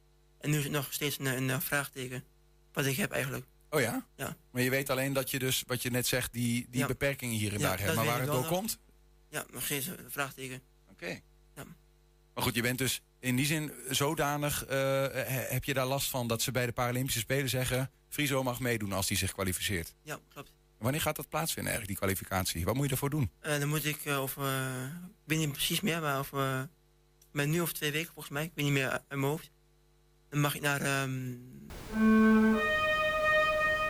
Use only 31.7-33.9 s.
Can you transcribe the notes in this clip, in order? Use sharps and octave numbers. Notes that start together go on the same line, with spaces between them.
A3
D#5
D#5
D#5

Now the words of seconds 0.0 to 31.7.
En nu is het nog steeds een, een eh, vraagteken. Wat ik heb eigenlijk. Oh ja? Ja. Maar je weet alleen dat je dus, wat je net zegt, die, die Ja. beperkingen hier en Ja, daar hebt. Maar waar het door nog. komt? Ja, nog steeds een vraagteken. Oké. Ja. Maar goed, je bent dus in die zin zodanig, eh, he- heb je daar last van dat ze bij de Paralympische Spelen zeggen, Friso mag meedoen als hij zich kwalificeert. Ja, klopt. Wanneer gaat dat plaatsvinden eigenlijk, die kwalificatie? Wat moet je daarvoor doen? Eh, dan moet ik, eh, of, ik weet niet precies meer, maar of, met nu of twee weken volgens mij, ik weet niet meer uit mijn hoofd. Dan mag ik naar ehm,